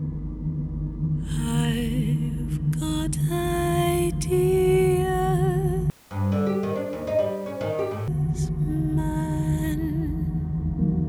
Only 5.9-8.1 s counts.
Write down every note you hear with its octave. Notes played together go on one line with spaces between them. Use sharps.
G2
D3
G4
D#3
D4
D#2
D#4
G3
C#4
D#3
G4
A2